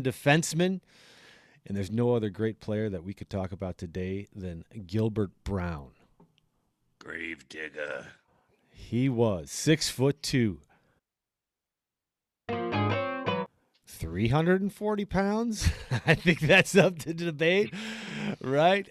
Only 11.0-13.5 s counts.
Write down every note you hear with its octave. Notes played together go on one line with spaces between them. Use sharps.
F3 A#3
G#2 D3 G#4
C4 B4 C#5
E3 F#3 B4